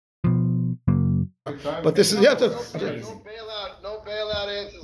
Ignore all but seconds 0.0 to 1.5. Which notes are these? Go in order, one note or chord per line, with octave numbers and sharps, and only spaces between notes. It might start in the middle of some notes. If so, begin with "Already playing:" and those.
B2 F3
F#2 C#3 F#3 A#3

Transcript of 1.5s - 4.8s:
Perfect. But this is you have No, to, no bailout. No bailout answers.